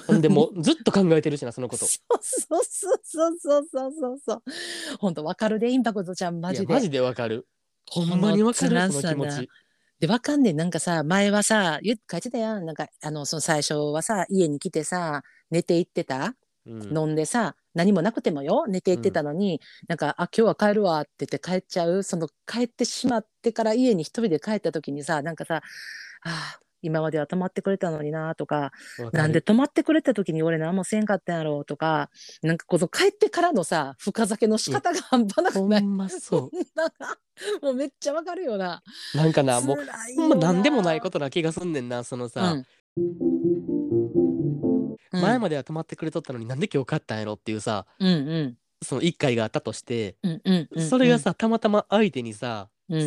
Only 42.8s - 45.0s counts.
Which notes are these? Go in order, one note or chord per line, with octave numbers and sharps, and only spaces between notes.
F3
C4 E4
F3
A#3 D4
A#2
F3 C4 E4
D3
A3 C4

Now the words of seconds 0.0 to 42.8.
ほんでもうずっと考えてるしな、そのこと。そうそうそうそうそうそうそう。ほんと、わかるで、インパクトちゃん、マジいで。やマジでわかる。ほんまにわかる、その気持ち。で、わかんねえ。なんかさ、前はさ、言っ書いてたやん。なんか、あの、その最初はさ、家に来てさ、寝ていってた、うん飲んでさ、何もなくてもよ寝て行ってたのに、なんか「あ今日は帰るわ」って言って帰っちゃうその帰ってしまってから家に一人で帰った時にさなんかさ「あ今までは泊まってくれたのにな」とかなんで泊まってくれた時に俺何もせんかったんやろうとかなんかこの帰ってからのさ深酒の仕方が半端なくない、ほんまそなんかもうめっちゃわかるよな。う。なんかな、もう、ほんま何でもないことな気がすんねんな、そのさ、うん。